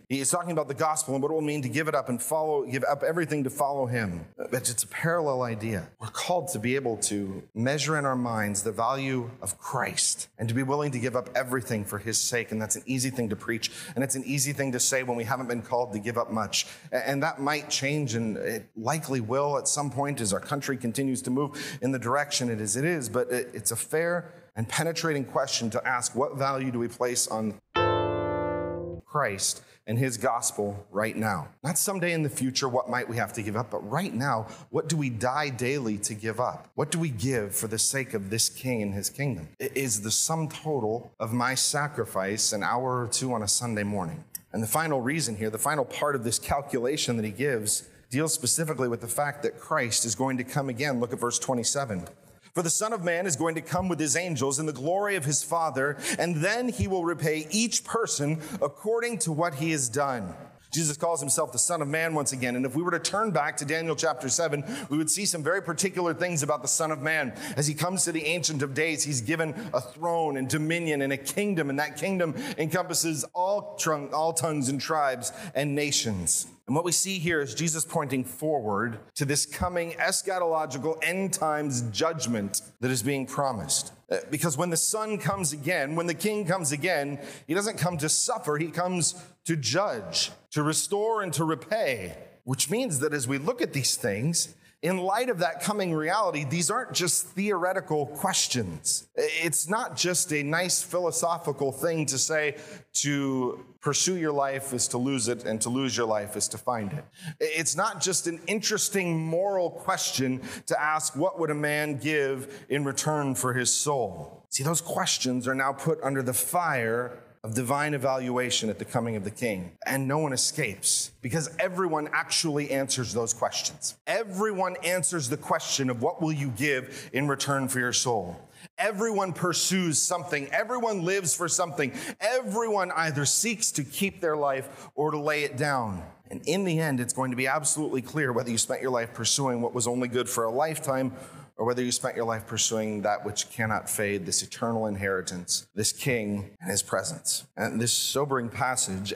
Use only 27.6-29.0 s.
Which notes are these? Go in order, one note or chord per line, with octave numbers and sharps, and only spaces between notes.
E2 G#2 D4 F4 A4 B4 C5